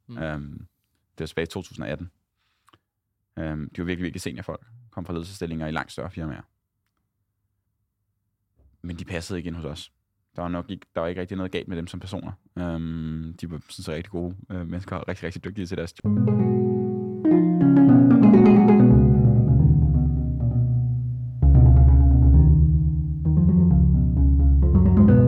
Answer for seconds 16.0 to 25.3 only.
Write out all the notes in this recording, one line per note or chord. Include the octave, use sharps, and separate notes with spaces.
G#2 G#3
B2 B3
G#3 G#4
F#3 F#4
D#4
F3 F4
C#3 C#4
C#3 C#4
B2 B3
A#2 A#3
G#3 G#4
F#3 F#4
G#3 G#4
F#3 F#4
G#3 G#4
B2 B3
C#2 C#3
B2
A#2
B2
C#2 C#3
D#2 D#3
C#2 C#3
B2
B2
B2
A#2
B2
C#2 C#3
B2
C#2 C#3
C#2 C#3
C#2 C#3
C#2 C#3
B2
C#2 C#3
D#2 D#3
D#2 D#3
F2 F3
F#2 F#3
F2 F3
C#2 C#3
B2
C#2 C#3
C#2 C#3
F2 F3
F#2 F#3
F#2 F#3
G#2 G#3
B2 B3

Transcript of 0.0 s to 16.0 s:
Mm. Um, det var tilbage i 2018. Um, de var virkelig, virkelig seniorfolk. Kom fra ledelsestillinger i langt større firmaer. Men de passede ikke ind hos os. der var nok ikke, der var ikke rigtig noget galt med dem som personer. Um, de var sådan så rigtig gode uh, mennesker, og rigtig, rigtig dygtige til deres